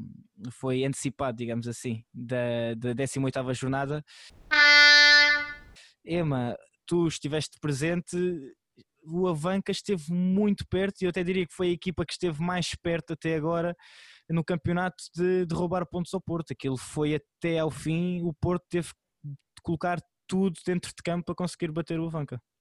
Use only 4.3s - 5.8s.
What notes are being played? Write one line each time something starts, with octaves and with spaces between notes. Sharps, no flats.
D4